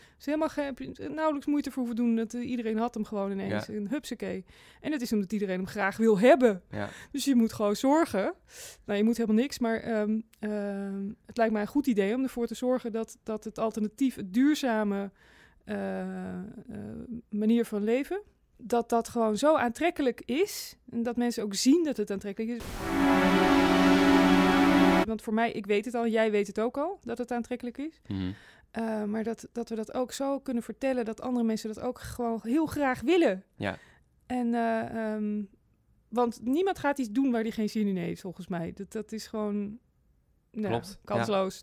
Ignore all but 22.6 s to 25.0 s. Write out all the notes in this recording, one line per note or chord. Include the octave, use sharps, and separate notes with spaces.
F#3 G3 C#4 D4 E4 F#4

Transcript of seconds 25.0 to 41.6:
Want voor mij, ik weet het al, jij weet het ook al, dat het aantrekkelijk is. Mhm. Uh, maar dat, dat we dat ook zo kunnen vertellen dat andere mensen dat ook gewoon heel graag willen. Ja. En, uh, um, want niemand gaat iets doen waar hij geen zin in heeft, volgens mij. Dat, dat is gewoon nou, Klopt, kansloos.